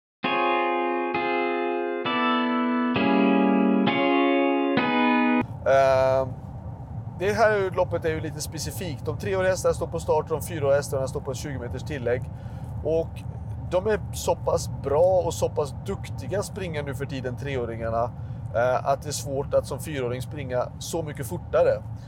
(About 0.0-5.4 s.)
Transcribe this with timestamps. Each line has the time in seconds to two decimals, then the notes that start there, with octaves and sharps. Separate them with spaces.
0.24 C4 F4 G#4 C#5
1.15 C4 F4 G#4
2.05 B3 E4 A4 D5
2.96 G3 A#3 C#4 E4 G#4
3.87 C#4 F4 G#4 C#5
4.77 B3 D#4 G#4 B4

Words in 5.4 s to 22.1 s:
Ehm, det här loppet är ju lite specifikt. De treåriga hästarna står på start och de fyraåriga hästarna står på 20 meters tillägg. Och de är så pass bra och så pass duktiga springa nu för tiden, treåringarna, eh, att det är svårt att som fyraåring springa så mycket fortare.